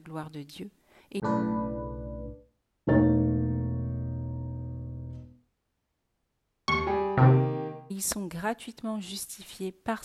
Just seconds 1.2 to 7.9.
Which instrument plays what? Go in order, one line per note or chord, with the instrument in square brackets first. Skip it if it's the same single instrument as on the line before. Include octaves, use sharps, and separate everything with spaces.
[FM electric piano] B1 A2 C#3 D4 B4
[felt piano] E1 A3 A#3 D#4 C#5 A6
[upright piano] D#2 [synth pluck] C#6
[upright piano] G3 G4 G#4
[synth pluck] C3 [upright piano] D#3 A#3 G4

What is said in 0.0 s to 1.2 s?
gloire de Dieu, et